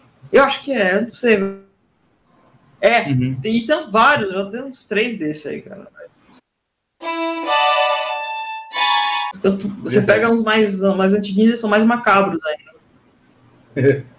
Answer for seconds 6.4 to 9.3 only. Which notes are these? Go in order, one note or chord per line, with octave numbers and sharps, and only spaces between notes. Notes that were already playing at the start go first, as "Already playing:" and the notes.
E4
D5 D#5 F#5 A5 B5
A5
G#5 A#5 B5 C#6 A6